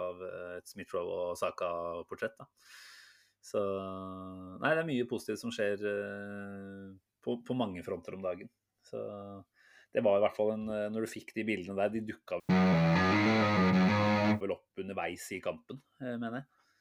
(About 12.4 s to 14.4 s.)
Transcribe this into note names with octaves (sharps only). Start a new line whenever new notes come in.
F#2
E2
F#2
G#2
A2
G#2
F#2
F#2
G#2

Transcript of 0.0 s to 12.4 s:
av eh, et Smith-Roe og Saka-portrett. Så Nei, det er mye positivt som skjer eh, på, på mange fronter om dagen. Så det var i hvert fall en eh, Når du fikk de bildene der, de dukka